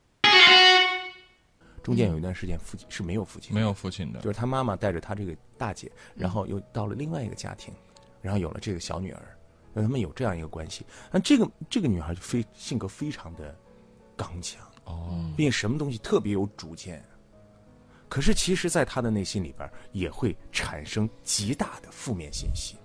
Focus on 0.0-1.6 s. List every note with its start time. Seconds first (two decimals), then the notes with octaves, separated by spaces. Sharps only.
0.25 G#4
0.33 F#4
0.40 F4
0.48 F#4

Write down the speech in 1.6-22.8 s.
中间有一段时间父亲是没有父亲，没有父亲的，就是他妈妈带着他这个大姐，然后又到了另外一个家庭，然后有了这个小女儿，让他们有这样一个关系。那这个这个女孩就非性格非常的刚强，哦，并且什么东西特别有主见。可是，其实，在她的内心里边，也会产生极大的负面信息。